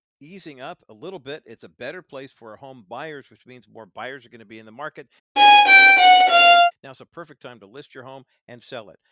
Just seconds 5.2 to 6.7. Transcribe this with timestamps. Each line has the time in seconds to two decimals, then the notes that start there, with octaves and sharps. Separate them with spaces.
5.37 G#5
5.68 G5
5.99 F#5
6.30 F5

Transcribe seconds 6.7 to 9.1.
Now it's a perfect time to list your home and sell it.